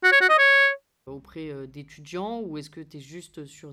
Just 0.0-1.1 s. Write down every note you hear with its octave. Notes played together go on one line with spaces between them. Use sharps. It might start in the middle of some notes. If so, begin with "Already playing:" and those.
F#4
C#5
F#4
D#5
C#5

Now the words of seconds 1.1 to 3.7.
auprès d'étudiants ou est-ce que tu es juste sur